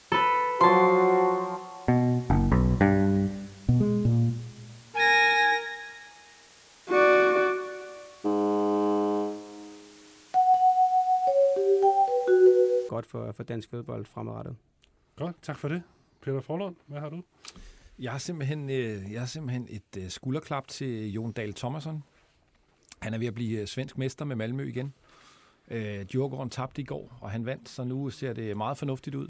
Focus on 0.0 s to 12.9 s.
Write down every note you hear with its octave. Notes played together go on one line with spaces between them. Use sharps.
A4 B4
F3 F#3 F#4 A5 C6
B2
F#1
B1
G2
B2
G#3
A#2
A#4 G#5 A#6
F#4 D5
G#2
F#5
F#5
C#5
G4
G5
B4
F#4
B4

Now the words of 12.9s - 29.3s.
godt for, for dansk fodbold fremadrettet. Godt, tak for det. Peter Forlund, hvad har du? Jeg har simpelthen, øh, jeg har simpelthen et øh, skulderklap til Jon Dahl Thomasson. Han er ved at blive øh, svensk mester med Malmø igen. Øh, Djurgården tabte i går, og han vandt, så nu ser det meget fornuftigt ud